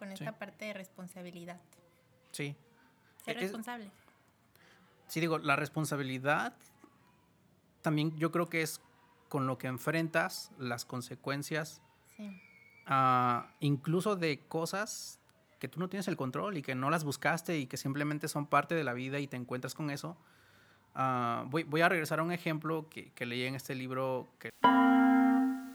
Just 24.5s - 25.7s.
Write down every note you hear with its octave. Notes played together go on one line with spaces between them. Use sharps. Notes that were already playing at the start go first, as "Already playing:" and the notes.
A#3 C4 B5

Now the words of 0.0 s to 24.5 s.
Con esta Sí. parte de responsabilidad. Sí. Ser Es- responsable. Sí, digo, la responsabilidad también yo creo que es con lo que enfrentas las consecuencias, Sí. ah, incluso de cosas que tú no tienes el control y que no las buscaste y que simplemente son parte de la vida y te encuentras con eso. Ah, voy, voy a regresar a un ejemplo que, que leí en este libro que